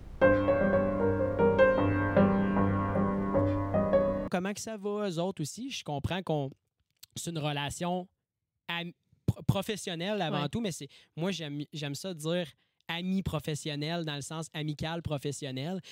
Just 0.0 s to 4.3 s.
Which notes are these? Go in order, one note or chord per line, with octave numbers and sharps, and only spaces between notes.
G2 C5
C#5
G3
C#5
G2 A#4
C5
G3 A#4
C5
G2
G3
G2
G3
G2 C#5
G3 D#5
C#5